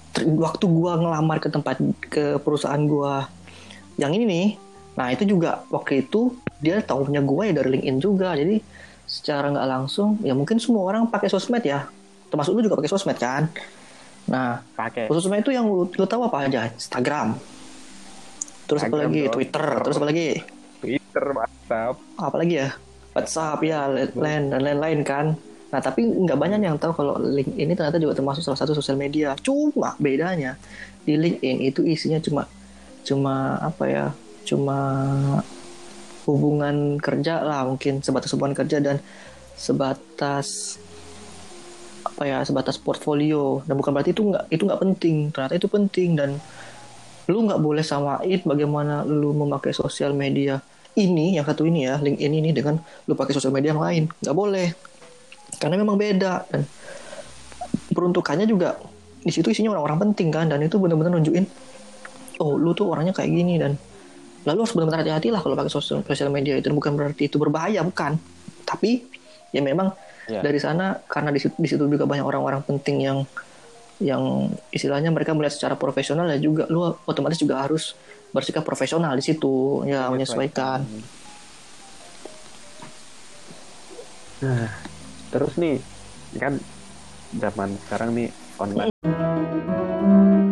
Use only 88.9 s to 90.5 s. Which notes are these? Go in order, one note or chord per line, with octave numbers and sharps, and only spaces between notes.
E3 D#4
E4
D#4
D#4
F#3 E4
F#4
E4
G3 E4
E4
E4
D#4